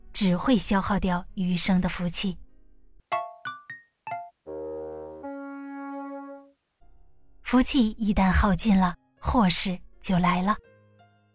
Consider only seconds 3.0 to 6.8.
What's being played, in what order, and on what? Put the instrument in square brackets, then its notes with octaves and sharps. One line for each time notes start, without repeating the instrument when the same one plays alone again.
[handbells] E5 F5 A5 C#6
D6 F#6
A#6
F5 A5
[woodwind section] D#2
C#4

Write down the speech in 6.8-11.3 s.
福气一旦耗尽了，祸事就来了。